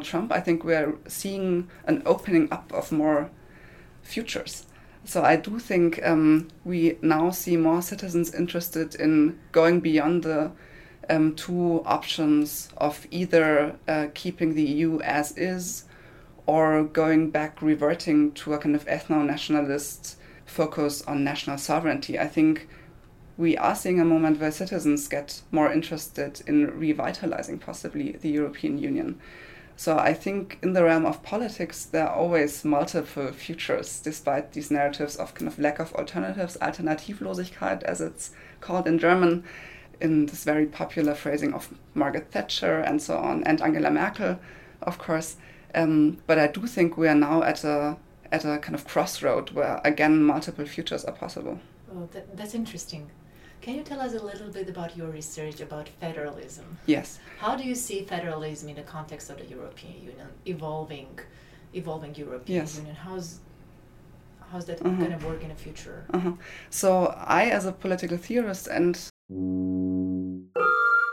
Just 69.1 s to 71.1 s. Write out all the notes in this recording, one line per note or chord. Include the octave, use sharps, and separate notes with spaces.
F#2
A4 B4 D6 F6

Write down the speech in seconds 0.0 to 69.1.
Trump, I think we're seeing an opening up of more futures. So I do think um, we now see more citizens interested in going beyond the um, two options of either uh, keeping the EU as is or going back, reverting to a kind of ethno nationalist focus on national sovereignty. I think we are seeing a moment where citizens get more interested in revitalizing possibly the European Union. So I think in the realm of politics, there are always multiple futures, despite these narratives of kind of lack of alternatives, Alternativlosigkeit, as it's called in German, in this very popular phrasing of Margaret Thatcher and so on, and Angela Merkel, of course. Um, but I do think we are now at a at a kind of crossroad where again multiple futures are possible. Oh, that, that's interesting. Can you tell us a little bit about your research about federalism? Yes. How do you see federalism in the context of the European Union, evolving, evolving European Yes. Union? How's how's that Mhm. going to work in the future? Uh-huh. So I, as a political theorist and